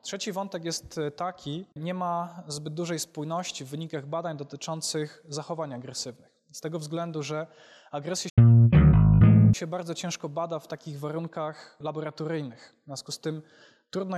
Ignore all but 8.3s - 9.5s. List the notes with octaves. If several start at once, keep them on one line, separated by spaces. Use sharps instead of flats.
A#2
D2 D#3 F#3
G#1
A2 E3 G#3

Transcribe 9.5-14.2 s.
się bardzo ciężko bada w takich warunkach laboratoryjnych. W związku z tym trudno